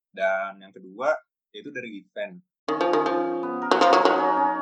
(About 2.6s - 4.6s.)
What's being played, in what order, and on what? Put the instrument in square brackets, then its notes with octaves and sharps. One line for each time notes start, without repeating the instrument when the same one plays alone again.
[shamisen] D#3 [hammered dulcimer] C#4
[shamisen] F3
D#3
F3
[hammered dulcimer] B3
A#4
[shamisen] F#3
[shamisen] F3 [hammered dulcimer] A#4
[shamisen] F#3
[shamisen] F#3 [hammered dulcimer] D#4
[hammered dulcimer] C#4
C#4